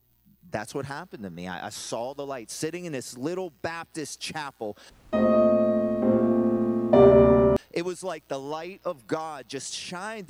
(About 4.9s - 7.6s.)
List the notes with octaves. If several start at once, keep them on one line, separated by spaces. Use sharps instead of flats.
A#2 A3 C4 D#5
A#2 A3 C4
D2 C3 G3 A#3 D5